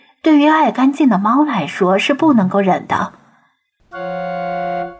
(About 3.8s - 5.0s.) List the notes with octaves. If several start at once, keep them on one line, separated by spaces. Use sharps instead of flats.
F3 F4 C#5 F5 F#5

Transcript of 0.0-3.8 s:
对于爱干净的猫来说是不能够忍的。